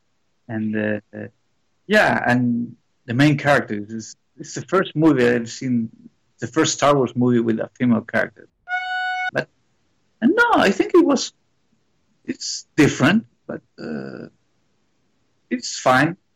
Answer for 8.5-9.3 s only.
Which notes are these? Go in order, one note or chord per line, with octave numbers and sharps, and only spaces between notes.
F#5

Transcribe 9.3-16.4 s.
But and no, I think it was. It's different, but uh, it's fine.